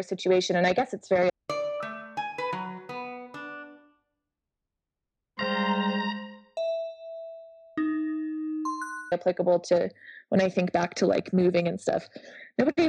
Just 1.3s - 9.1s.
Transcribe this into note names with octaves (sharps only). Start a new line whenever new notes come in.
D5
A3
G#5
B4
F#3
B3
D4
G3 G#3 C5 F5 A#5 C6
E5
D#4
C6
F#6